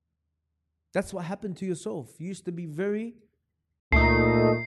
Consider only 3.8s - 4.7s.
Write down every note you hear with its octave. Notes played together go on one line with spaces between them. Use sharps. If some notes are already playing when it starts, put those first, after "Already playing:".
C#2 A#2 A3 D#4 C7